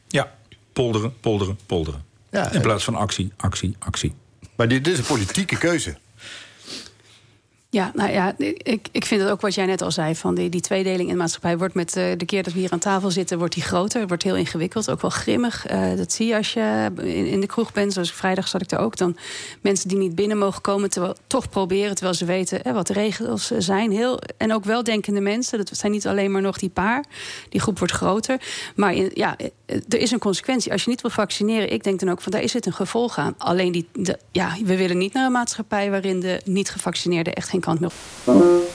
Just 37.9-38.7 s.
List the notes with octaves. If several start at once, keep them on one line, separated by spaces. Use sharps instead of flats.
B2
G2
F3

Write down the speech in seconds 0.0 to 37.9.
Ja, polderen, polderen, polderen. Ja, in plaats van actie, actie, actie. Maar dit is een politieke keuze. Ja, nou ja, ik, ik vind het ook wat jij net al zei. Van die, die tweedeling in de maatschappij wordt met eh, de keer dat we hier aan tafel zitten, wordt die groter. Wordt heel ingewikkeld, ook wel grimmig. Eh, dat zie je als je in, in de kroeg bent. Zoals vrijdag zat ik er ook. Dan mensen die niet binnen mogen komen, terwijl toch proberen, terwijl ze weten eh, wat de regels zijn. Heel, en ook weldenkende mensen. Dat zijn niet alleen maar nog die paar. Die groep wordt groter. Maar ja, er is een consequentie. Als je niet wil vaccineren, ik denk dan ook van daar is het een gevolg aan. Alleen die, ja, we willen niet naar een maatschappij waarin de niet gevaccineerden echt geen kant meer